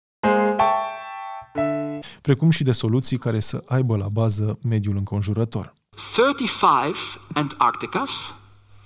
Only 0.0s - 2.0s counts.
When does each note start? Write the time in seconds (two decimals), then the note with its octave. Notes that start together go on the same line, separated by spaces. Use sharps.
0.23 G#3 A#3 G#4 C5
0.59 E5 G5 A5 C#6
1.55 D3 E5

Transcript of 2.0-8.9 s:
precum și de soluții care să aibă la bază mediul înconjurător. 35 Antarcticas